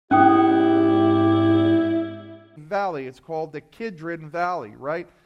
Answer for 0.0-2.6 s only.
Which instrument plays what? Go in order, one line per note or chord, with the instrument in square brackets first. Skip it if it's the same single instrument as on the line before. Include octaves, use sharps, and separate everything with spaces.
[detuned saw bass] G#2 [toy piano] C#4 G5 D#6 [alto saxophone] E4 [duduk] G4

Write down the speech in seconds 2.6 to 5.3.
valley. It's called the Kidron Valley, right?